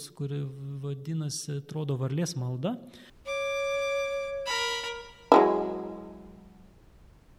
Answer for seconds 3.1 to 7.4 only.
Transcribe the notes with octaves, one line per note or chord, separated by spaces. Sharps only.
C#5 D6
A#4 B5
F#3 G#3 E4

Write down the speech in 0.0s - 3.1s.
kuri vadinasi, atrodo, Varlės malda,